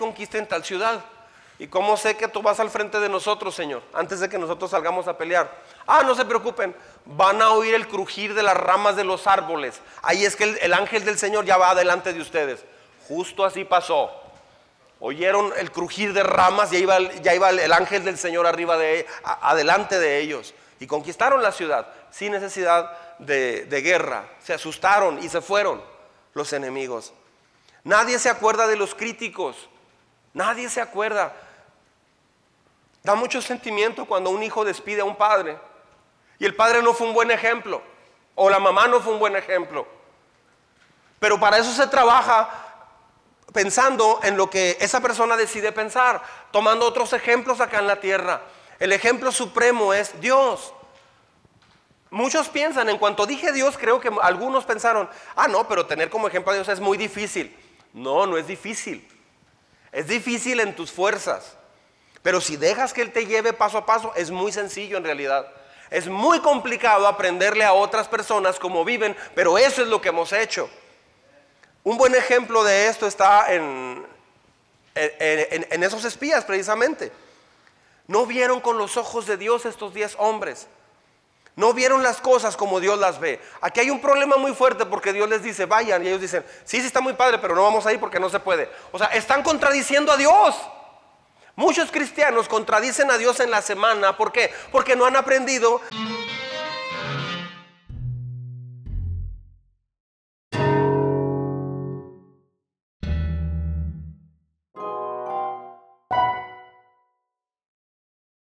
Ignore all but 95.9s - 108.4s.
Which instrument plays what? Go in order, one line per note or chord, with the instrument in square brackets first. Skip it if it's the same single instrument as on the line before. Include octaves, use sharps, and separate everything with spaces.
[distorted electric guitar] A3
A#4
C4
D#4
C5
E2
C#2
F3
[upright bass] B2
F1
[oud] F#2 C#3 D#4
[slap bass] D#2 E3 G3
[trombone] B2 [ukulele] G#4 G#5 [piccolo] C6
[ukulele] F5 G5 [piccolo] C6
[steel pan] F#5 B5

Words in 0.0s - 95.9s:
conquisten tal ciudad. ¿Y cómo sé que tú vas al frente de nosotros, Señor? Antes de que nosotros salgamos a pelear. Ah, no se preocupen, van a oír el crujir de las ramas de los árboles. Ahí es que el, ángel del Señor ya va delante de ustedes. Justo así pasó. Oyeron el crujir de ramas y ya iba, el ángel del Señor arriba de, adelante de ellos. Y conquistaron la ciudad sin necesidad de guerra. Se asustaron y se fueron los enemigos. Nadie se acuerda de los críticos. Nadie se acuerda. Da mucho sentimiento cuando un hijo despide a un padre y el padre no fue un buen ejemplo o la mamá no fue un buen ejemplo. Pero para eso se trabaja pensando en lo que esa persona decide pensar, tomando otros ejemplos acá en la tierra. El ejemplo supremo es Dios. Muchos piensan, en cuanto dije Dios, creo que algunos pensaron, ah, no, pero tener como ejemplo a Dios es muy difícil. No, no es difícil. Es difícil en tus fuerzas. Pero si dejas que Él te lleve paso a paso, es muy sencillo en realidad. Es muy complicado aprenderle a otras personas cómo viven, pero eso es lo que hemos hecho. Un buen ejemplo de esto está en, en, esos espías precisamente. No vieron con los ojos de Dios estos diez hombres. No vieron las cosas como Dios las ve. Aquí hay un problema muy fuerte porque Dios les dice, vayan. Y ellos dicen, sí, sí está muy padre, pero no vamos a ir porque no se puede. O sea, están contradiciendo a Dios. Muchos cristianos contradicen a Dios en la semana. ¿Por qué? Porque no han aprendido,